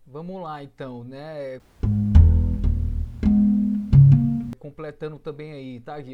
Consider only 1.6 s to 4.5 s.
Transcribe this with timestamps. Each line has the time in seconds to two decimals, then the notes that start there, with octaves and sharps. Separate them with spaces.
1.83 G#2
2.15 E1 E2
2.64 D#1
3.23 G#3 B3
3.92 G#2 C#3
4.12 A#3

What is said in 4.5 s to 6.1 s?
Completando também aí, tá, Gui?